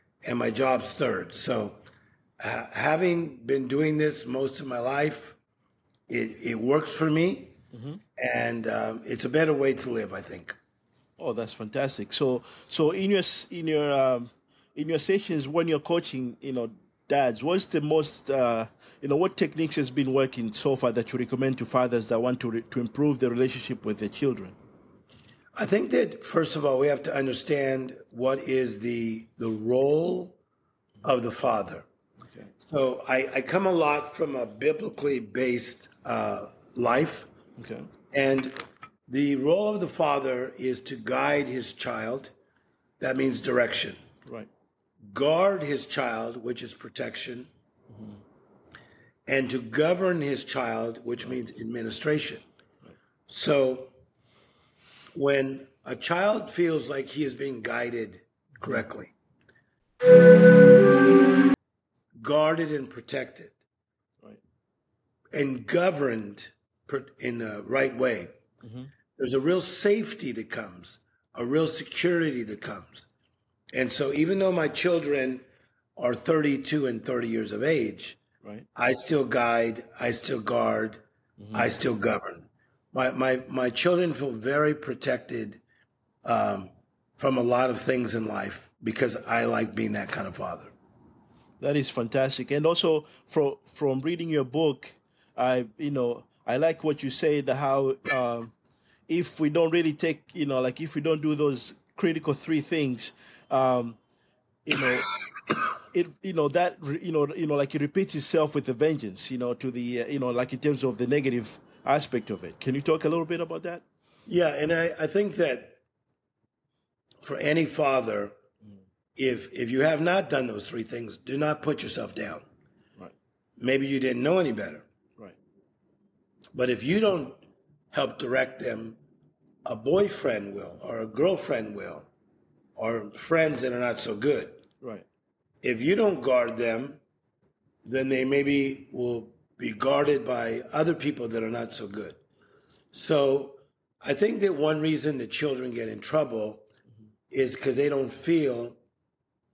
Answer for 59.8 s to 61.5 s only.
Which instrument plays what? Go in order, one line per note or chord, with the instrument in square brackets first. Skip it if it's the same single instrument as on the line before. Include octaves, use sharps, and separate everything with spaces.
[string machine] C#3 F3 G#3 [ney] B4
[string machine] F#3 C4 C#4 [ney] G4